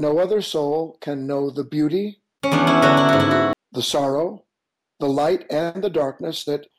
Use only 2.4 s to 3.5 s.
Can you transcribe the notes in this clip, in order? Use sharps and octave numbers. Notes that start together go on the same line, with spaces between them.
C#4
E2 B3 D4
C#4 E4
D3 F#3 D4 F#4
E4
G#2 F#4
E4
F#4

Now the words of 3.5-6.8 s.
the sorrow, the light, and the darkness that